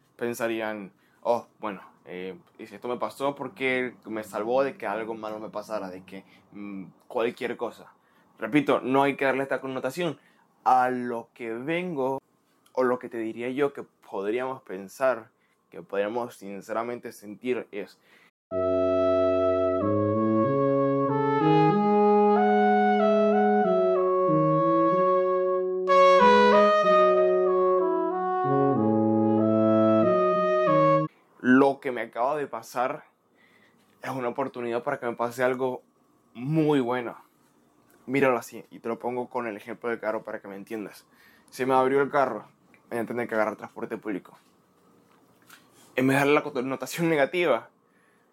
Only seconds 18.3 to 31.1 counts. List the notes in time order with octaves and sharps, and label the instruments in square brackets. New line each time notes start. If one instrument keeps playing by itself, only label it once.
[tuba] F#2 [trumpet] E5
[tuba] G#2 [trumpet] C#5
[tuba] A2
C#3
[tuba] C#3 [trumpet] A4
[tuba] D#3 [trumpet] G#4
[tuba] G#3 [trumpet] G#4
[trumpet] F#5
E5
F#5
[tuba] F#3 [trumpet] E5
[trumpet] C#5
[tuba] D#3
E3
F#3
[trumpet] C#5
[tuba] G#3 [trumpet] B4
[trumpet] D#5
[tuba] F#3 [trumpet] D#5
[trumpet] D#5
C#5
E4
F#4
[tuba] C#3
[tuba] A2 [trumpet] G#4
[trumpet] E5
[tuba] F#3 [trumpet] D#5
[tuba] F#3
[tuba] D#3 [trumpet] C#5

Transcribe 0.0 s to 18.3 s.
pensarían, oh, bueno, eh, esto me pasó porque me salvó de que algo malo me pasara, de que mmm, cualquier cosa. Repito, no hay que darle esta connotación. A lo que vengo, o lo que te diría yo que podríamos pensar, que podríamos sinceramente sentir es,